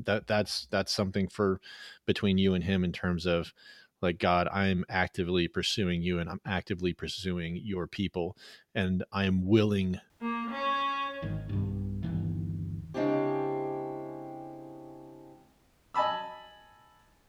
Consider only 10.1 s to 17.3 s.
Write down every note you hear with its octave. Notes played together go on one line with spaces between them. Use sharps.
A#3
C#4
G#1 D#3
B1 G2
G1 D#2 E3
C#3 G#3 C4 D4 E4 G4
D#5 G#5 A5 B5 E6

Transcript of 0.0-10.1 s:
that that's that's something for between you and him in terms of like God, I'm actively pursuing you and I'm actively pursuing your people and I am willing